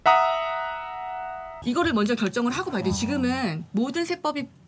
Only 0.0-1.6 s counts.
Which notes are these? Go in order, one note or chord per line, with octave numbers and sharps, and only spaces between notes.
E5 F#5 A#5 D#6